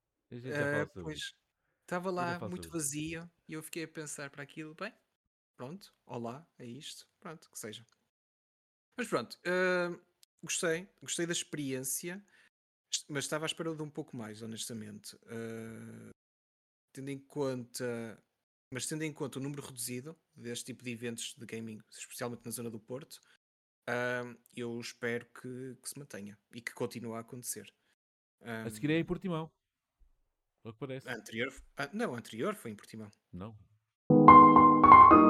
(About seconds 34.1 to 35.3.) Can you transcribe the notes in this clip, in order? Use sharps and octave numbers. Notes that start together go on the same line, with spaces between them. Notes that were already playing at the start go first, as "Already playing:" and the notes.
Already playing: D#3 G#3 B3
C6
C6
C#6
C6
C#6
G3 A#3 D#4 D#6